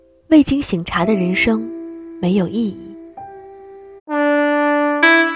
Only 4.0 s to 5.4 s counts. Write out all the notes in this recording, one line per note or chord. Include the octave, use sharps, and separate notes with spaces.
D4
E4